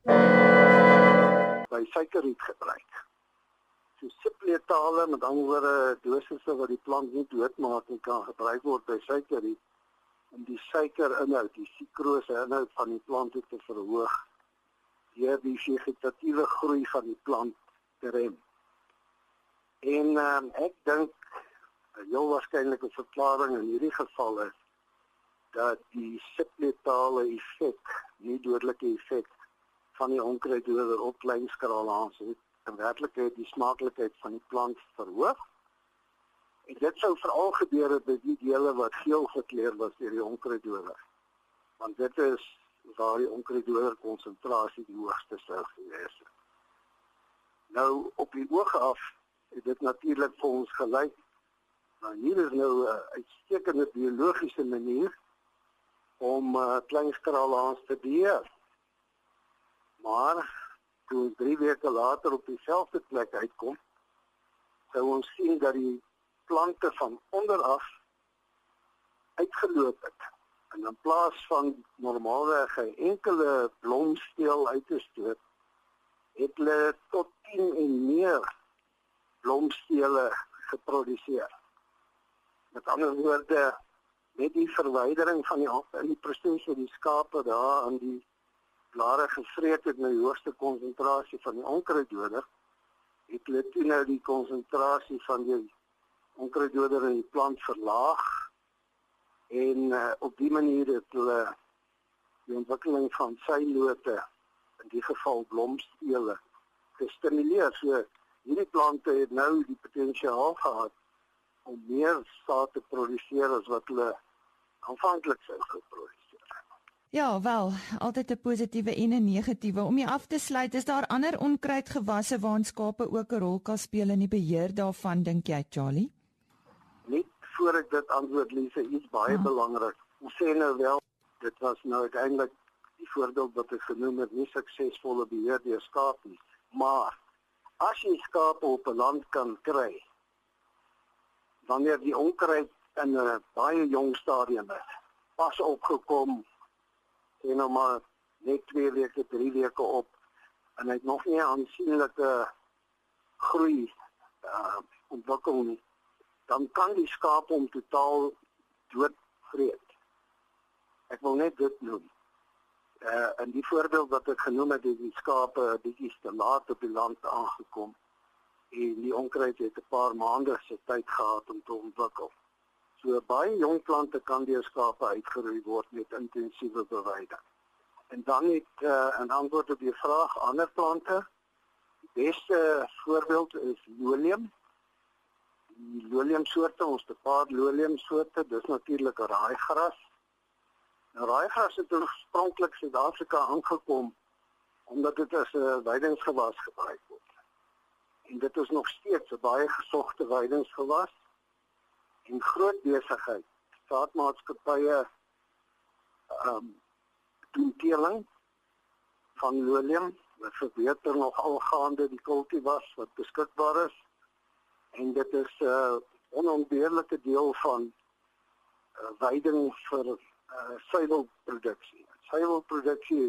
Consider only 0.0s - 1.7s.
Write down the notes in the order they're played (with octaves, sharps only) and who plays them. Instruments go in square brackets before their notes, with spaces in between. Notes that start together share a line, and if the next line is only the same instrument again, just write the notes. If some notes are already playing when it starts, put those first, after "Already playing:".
[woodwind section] D3 D#3 F3 F#3 A#3 B4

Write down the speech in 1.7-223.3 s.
by suikerriet gebruik so subletale met ander woorde dosisse wat die plant nie doodmaak en kan gebruik word by suikerie om die suikerinhoud, die sukrose inhoud van die plant te verhoog deur die vegetatiewe groei van die plant te rem. En um, ek dink 'n heel waarskynlike verklaring in hierdie geval is dat die subletale effek, nie dodelike effek van die onkruiddoder op kleinskaal aansit in werklikheid die smaaklikheid van die plant verhoog. En dit sou veral gebeur het by die dele wat geel gekleur was deur die onkruiddoder. Want dit is waar die onkruiddoder konsentrasie die hoogste sou gewees het. Nou op die oog af het dit natuurlik vir ons gelyk maar hier is nou 'n uitstekende biologiese manier om uh, klein skraalhaans te beheer. Maar toe ons 3 weke later op dieselfde plek uitkom, sou ons sien dat die plante van onder af uitgeloop het. En in plaas van normaalweg 'n enkele blomsteel uit te stoot, het hulle tot 10 en meer blomstele geproduseer. Met ander woorde, met die verwydering van die in die proses van die skape daar aan die blare gevreet het na die hoogste konsentrasie van die onkruiddoder, het hulle toe nou die konsentrasie van die onkruiddoder in die plant verlaag en uh, op die manier het hulle die ontwikkeling van sylote in die geval blomstele gestimuleer. So hierdie plante het nou die potensiaal gehad om meer saad te produseer as wat hulle aanvanklik sou geproduseer het. Ja, wel, altyd 'n positiewe en 'n negatiewe. Om jy af te sluit, is daar ander onkruidgewasse waarin skape ook 'n rol kan speel in die beheer daarvan, dink jy, Charlie? Net voor ek dit antwoord, Lise, iets baie ah. belangrik. Ons sê nou wel, dit was nou uiteindelik die voorbeeld wat ek genoem het, nie suksesvolle beheer deur skape nie, maar as jy skape op 'n land kan kry, wanneer die onkruid in 'n baie jong stadium is, pas opgekom sê nou maar net 2 weke, 3 weke op en hy het nog nie aansienlike groei uh ontwikkel nie. Dan kan die skaap hom totaal doodvreet. Ek wil net dit noem. Uh in die voorbeeld wat ek genoem het, het die skape bietjie te laat op die land aangekom en die onkruid het 'n paar maande se tyd gehad om te ontwikkel. So baie jong plante kan deur skape uitgeroei word met intensiewe beweiding. En dan het uh, 'n antwoord op die vraag ander plante. Die beste voorbeeld is lolium. Die lolium soorte, ons het 'n paar lolium soorte, dis natuurlik raaigras. Nou raaigras het oorspronklik in Suid-Afrika aangekom omdat dit as 'n weidingsgewas gebruik word. En dit is nog steeds 'n baie gesogte weidingsgewas en groot besigheid staatsmaatskappye ehm um, doen teeling van lolium wat verbeter nog algaande die kultivars wat beskikbaar is en dit is 'n uh, onontbeerlike deel van uh, veiding vir uh, suiwelproduksie. Suiwelproduksie